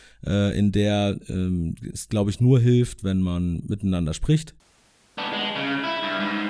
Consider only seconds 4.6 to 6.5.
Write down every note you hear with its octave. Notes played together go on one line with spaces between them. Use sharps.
B3 D4
G#3
C#3
E4
G2
G#2